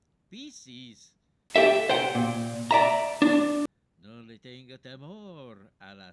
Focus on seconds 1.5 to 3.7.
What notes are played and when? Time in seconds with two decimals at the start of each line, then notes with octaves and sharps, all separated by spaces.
1.56 G4 A4 E5
1.89 C5 F#5 G5
2.15 A#2
2.71 D5 E5 A#5
3.22 D4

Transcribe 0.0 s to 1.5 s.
Piscis.